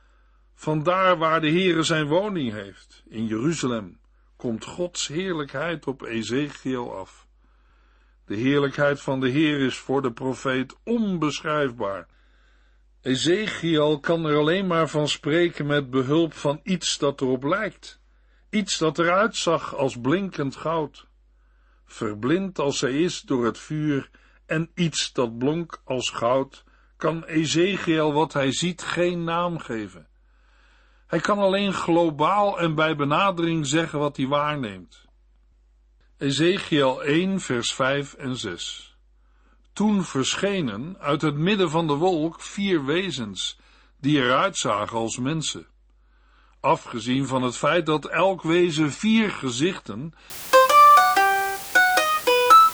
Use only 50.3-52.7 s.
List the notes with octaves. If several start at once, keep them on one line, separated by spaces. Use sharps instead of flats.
C5
D5
F#5
G4
F#5
D#5
B4
E6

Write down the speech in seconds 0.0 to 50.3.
Vandaar waar de Heere zijn woning heeft, in Jeruzalem, komt Gods heerlijkheid op Ezekiel af. De heerlijkheid van de Heer is voor de profeet onbeschrijfbaar. Ezekiel kan er alleen maar van spreken met behulp van iets dat erop lijkt. Iets dat eruit zag als blinkend goud. Verblind als zij is door het vuur en iets dat blonk als goud, kan Ezekiel wat hij ziet geen naam geven. Hij kan alleen globaal en bij benadering zeggen wat hij waarneemt. Ezekiel 1 vers 5 en 6 Toen verschenen uit het midden van de wolk vier wezens, die eruit zagen als mensen. Afgezien van het feit dat elk wezen vier gezichten